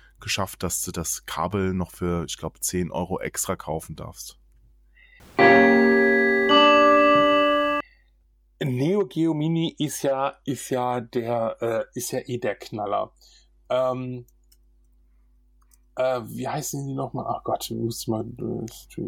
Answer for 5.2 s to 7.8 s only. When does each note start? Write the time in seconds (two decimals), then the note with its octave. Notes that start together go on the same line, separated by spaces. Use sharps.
5.39 A#3 C#4 F4 G4 C#5 G#6 B6
6.49 D4 D6 F#7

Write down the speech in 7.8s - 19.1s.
Neo Geo Mini ist ja, ist ja der, äh, ist ja eh der Knaller. Ähm, äh, wie heißen die nochmal? Ach Gott, muss ich mal.